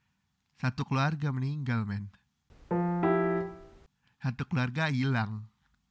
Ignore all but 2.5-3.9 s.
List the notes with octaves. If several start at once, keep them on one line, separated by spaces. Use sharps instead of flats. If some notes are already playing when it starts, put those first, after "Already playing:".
F3
E4 G4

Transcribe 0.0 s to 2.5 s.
satu keluarga meninggal men.